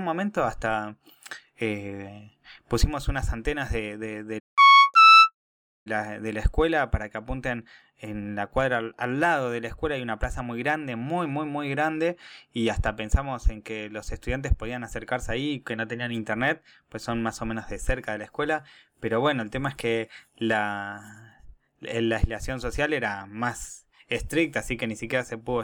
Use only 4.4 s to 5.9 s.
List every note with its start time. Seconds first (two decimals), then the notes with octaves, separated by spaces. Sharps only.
4.58 C#6
4.96 E6